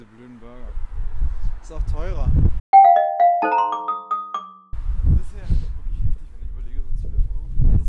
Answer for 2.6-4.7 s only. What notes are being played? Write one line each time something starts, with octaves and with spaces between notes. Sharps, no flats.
G5
F5
D#5
F5
D#4 A4 C5 A5
A#5
C6
D6
D#6
D#6
D6